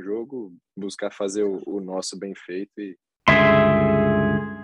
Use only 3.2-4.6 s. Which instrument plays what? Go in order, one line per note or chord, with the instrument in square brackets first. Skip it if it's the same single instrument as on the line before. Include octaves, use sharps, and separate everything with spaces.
[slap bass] C#2 G2 D3 [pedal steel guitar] G#4 E5 C6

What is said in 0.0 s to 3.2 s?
jogo, buscar fazer o, o nosso bem feito e,